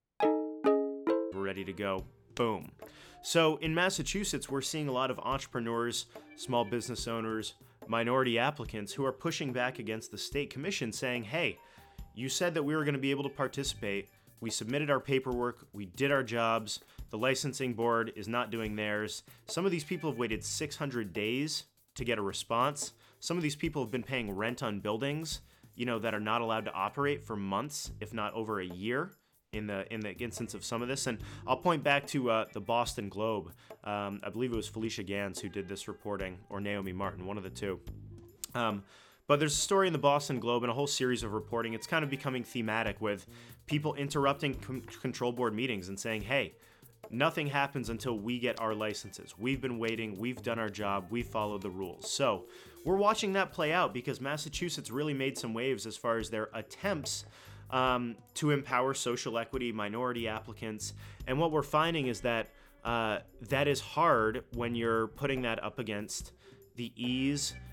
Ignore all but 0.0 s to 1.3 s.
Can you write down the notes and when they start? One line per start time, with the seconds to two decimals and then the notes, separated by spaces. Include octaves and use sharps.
0.20 D#4 A4 D#5 G#5
0.64 C#4 G#4 D#5
1.07 E4 A4 C5